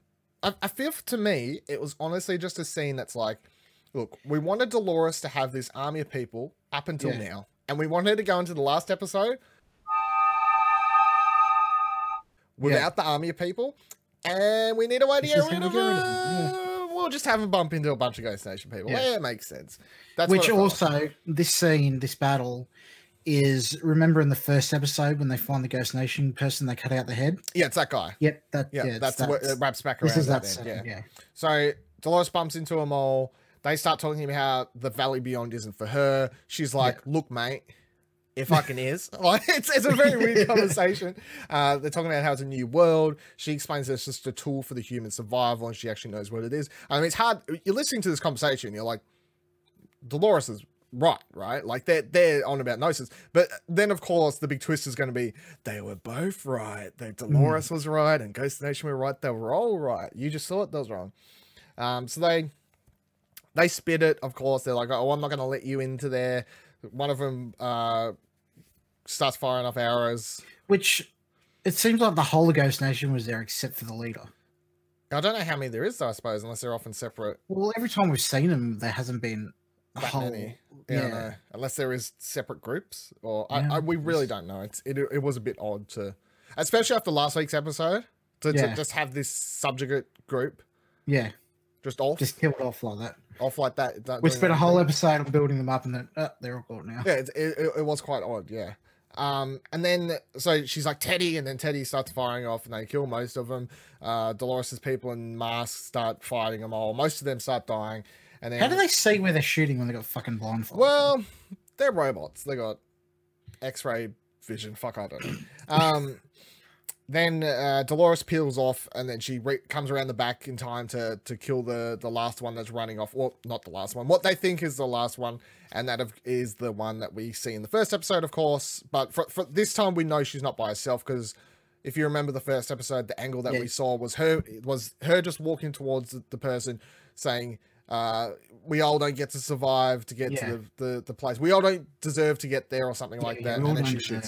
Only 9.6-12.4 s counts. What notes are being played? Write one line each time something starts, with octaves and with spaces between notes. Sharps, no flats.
G5 A5 D#6